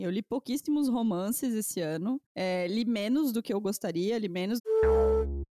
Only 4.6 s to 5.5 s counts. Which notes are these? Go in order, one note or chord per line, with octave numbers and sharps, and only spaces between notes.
A4
C#2